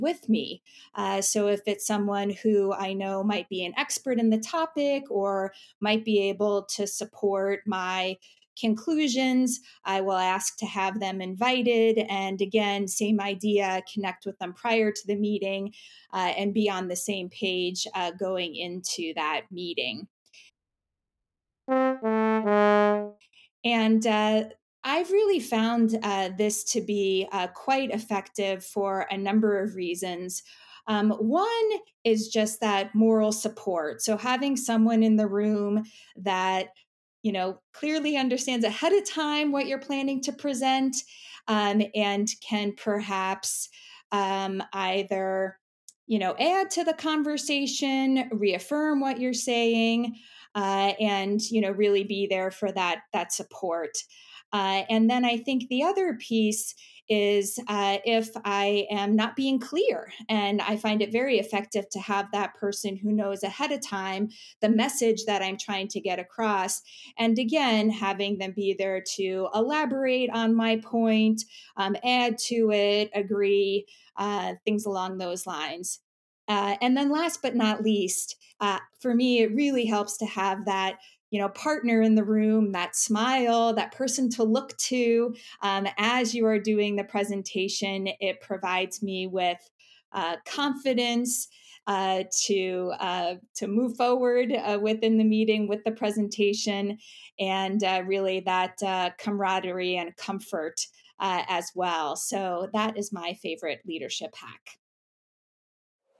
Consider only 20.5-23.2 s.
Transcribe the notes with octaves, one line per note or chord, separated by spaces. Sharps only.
C4
A3
G#3